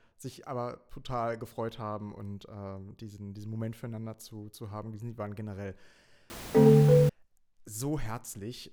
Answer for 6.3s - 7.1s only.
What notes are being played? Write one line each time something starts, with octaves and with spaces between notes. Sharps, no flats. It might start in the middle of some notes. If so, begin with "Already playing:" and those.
D3 A3 C4 A4
A4
B4